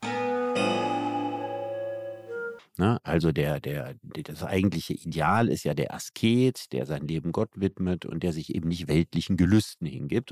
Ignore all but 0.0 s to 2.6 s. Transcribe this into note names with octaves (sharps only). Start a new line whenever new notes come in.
B3 A#4 G#5
A2 F3 D4 D#6
C#5
A#4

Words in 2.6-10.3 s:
Also der, der, das eigentliche Ideal ist ja der Asket, der sein Leben Gott widmet und der sich eben nicht weltlichen Gelüsten hingibt.